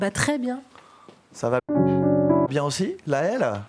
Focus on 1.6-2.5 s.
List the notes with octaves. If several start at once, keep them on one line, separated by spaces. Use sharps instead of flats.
D4
F#2 C#3 F#3 C#4
D4
E4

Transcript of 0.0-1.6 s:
ben très bien. Ça va